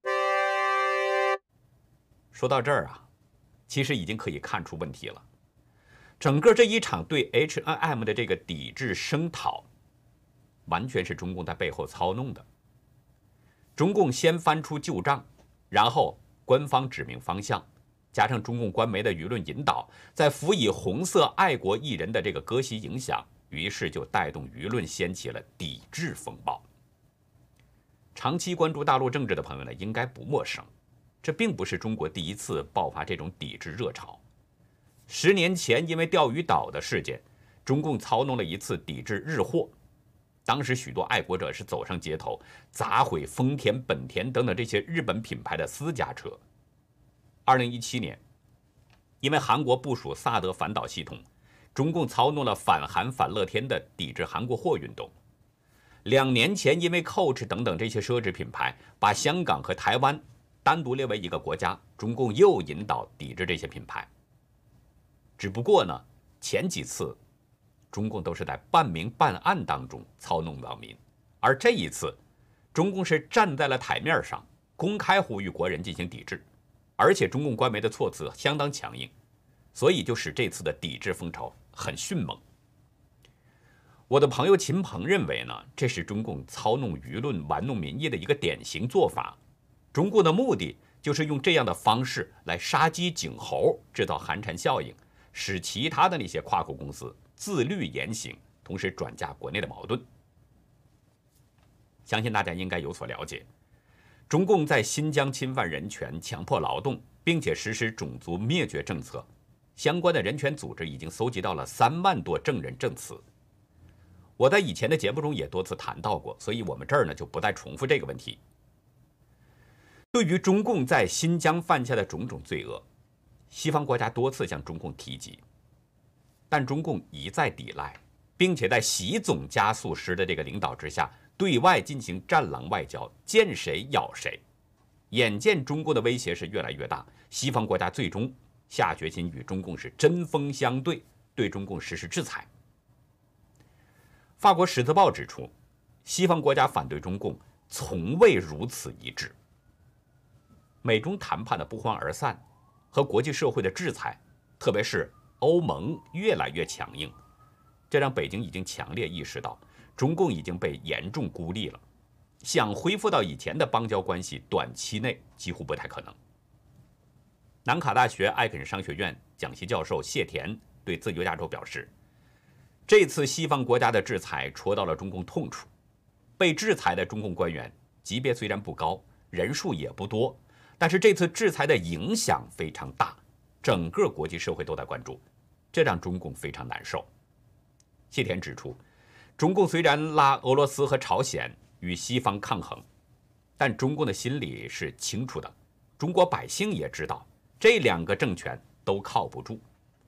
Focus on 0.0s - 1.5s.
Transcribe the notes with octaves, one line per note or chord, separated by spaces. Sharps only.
G4 C5 D5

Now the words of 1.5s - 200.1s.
说到这儿啊，其实已经可以看出问题了。整个这一场对 H&M 的这个抵制声讨，完全是中共在背后操弄的。中共先翻出旧账，然后官方指明方向，加上中共官媒的舆论引导，再辅以红色爱国艺人的这个割席影响。于是就带动舆论掀起了抵制风暴。长期关注大陆政治的朋友呢，应该不陌生，这并不是中国第一次爆发这种抵制热潮。十年前，因为钓鱼岛的事件，中共操弄了一次抵制日货，当时许多爱国者是走上街头，砸毁丰田、本田等等这些日本品牌的私家车。二零一七年，因为韩国部署萨德反导系统。中共操弄了反韩反乐天的抵制韩国货运动。两年前，因为 Coach 等等这些奢侈品牌把香港和台湾 单独列为一个国家，中共又引导抵制这些品牌。只不过呢，前几次中共都是在半明半暗当中操弄网民，而这一次，中共是站在了台面上，公开呼吁国人进行抵制，而且中共官媒的措辞相当强硬，所以就使这次的抵制风潮。很迅猛。我的朋友秦鹏认为呢，这是中共操弄舆论、玩弄民意的一个典型做法。中共的目的就是用这样的方式来杀鸡儆猴，制造寒蝉效应，使其他的那些跨国公司自律言行，同时转嫁国内的矛盾。相信大家应该有所了解，中共在新疆侵犯人权、强迫劳动，并且实施种族灭绝政策。相关的人权组织已经搜集到了三万多证人证词。我在以前的节目中也多次谈到过，所以我们这儿呢就不再重复这个问题。对于中共在新疆犯下的种种罪恶，西方国家多次向中共提及，但中共一再抵赖，并且在习总加速师的这个领导之下，对外进行战狼外交，见谁咬谁。眼见中共的威胁是越来越大，西方国家最终。下决心与中共是针锋相对，对中共实施制裁。法国《十字报》指出，西方国家反对中共从未如此一致。美中谈判的不欢而散，和国际社会的制裁，特别是欧盟越来越强硬，这让北京已经强烈意识到，中共已经被严重孤立了，想恢复到以前的邦交关系，短期内几乎不太可能。南卡大学艾肯商学院讲席教授谢田对自由亚洲表示：“这次西方国家的制裁戳到了中共痛处，被制裁的中共官员级别虽然不高，人数也不多，但是这次制裁的影响非常大，整个国际社会都在关注，这让中共非常难受。”谢田指出，中共虽然拉俄罗斯和朝鲜与西方抗衡，但中共的心里是清楚的，中国百姓也知道。这两个政权都靠不住，